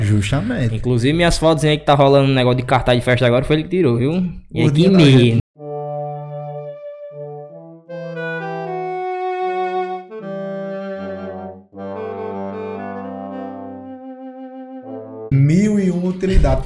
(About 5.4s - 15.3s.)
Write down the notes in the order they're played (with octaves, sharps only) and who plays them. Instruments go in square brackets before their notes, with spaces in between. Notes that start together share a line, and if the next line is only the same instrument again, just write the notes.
[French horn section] D3 [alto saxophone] D5
[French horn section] D3
E3
[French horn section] E3 [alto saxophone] C5
[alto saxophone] B4
G4
F#4
[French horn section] F#3
[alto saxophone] A3
[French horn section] E3 [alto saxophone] G3
[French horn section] F#2
[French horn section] G2 [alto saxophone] G3
[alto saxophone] A3
A3
G3
A3
B3
B3
C4
C4
[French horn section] A2